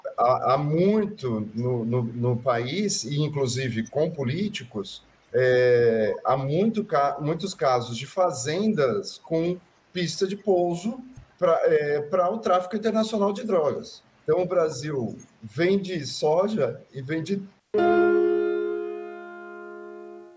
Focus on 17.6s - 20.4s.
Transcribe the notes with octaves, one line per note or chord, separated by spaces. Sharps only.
G#3 F4